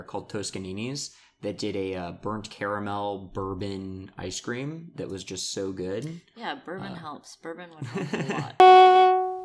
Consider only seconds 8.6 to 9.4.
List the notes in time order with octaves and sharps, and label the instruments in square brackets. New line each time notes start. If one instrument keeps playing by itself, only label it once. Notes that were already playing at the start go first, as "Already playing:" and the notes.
Already playing: [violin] F#4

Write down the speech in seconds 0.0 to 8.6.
called Toscanini's that did a uh, burnt caramel bourbon ice cream that was just so good. Yeah, bourbon helps. Bourbon would help a lot.